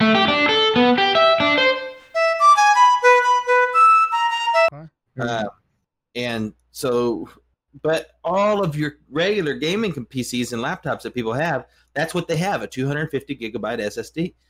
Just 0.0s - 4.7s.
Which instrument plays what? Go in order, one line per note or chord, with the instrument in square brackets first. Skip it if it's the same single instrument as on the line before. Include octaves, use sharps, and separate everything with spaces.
[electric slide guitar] A3
G4
D4
A4
B3
G4
E5
D4
C5
[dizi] E5
D6
G#5
B5
B4
B5
B4
E6
A#5
A#5
E5